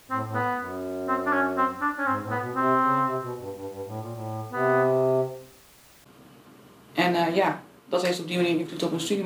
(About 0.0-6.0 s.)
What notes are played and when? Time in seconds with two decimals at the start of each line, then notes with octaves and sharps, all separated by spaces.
0.10 A2 C4
0.27 A2
0.34 B3
0.59 F#2
1.08 C4
1.26 D4
1.33 C#4
1.57 C4
1.81 D4
1.98 C#4
2.06 G#2 C4
2.22 A2
2.31 B3
2.39 B2
2.55 C3 C4
2.79 C#3
3.04 C3
3.21 B2
3.38 G2
3.54 G2
3.69 G2
3.86 A2
4.00 A#2
4.13 A2
4.52 C3 B3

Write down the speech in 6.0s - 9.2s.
En eh, ja, dat heeft op die manier invloed op mijn studie.